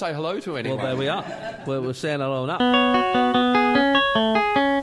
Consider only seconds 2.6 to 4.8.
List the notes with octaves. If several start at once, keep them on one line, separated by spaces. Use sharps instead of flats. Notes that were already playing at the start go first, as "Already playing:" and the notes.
Already playing: B3
C#5
F#4
B3
B3
G#4
C#4
C#5
A3
G#4
C#4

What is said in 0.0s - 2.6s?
say hello to anyone. Well, there we are. We're, we're saying hello now.